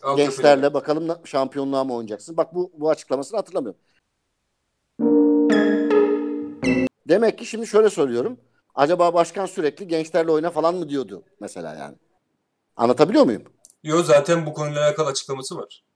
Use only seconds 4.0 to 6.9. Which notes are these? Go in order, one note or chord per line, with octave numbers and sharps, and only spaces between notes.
A#3 D4 A#4
G#3 G#6
G#4
B1 C4 B6 E7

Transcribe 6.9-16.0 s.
Demek ki şimdi şöyle söylüyorum. Acaba başkan sürekli gençlerle oyna falan mı diyordu mesela yani. Anlatabiliyor muyum? Yo zaten bu konuyla alakalı açıklaması var.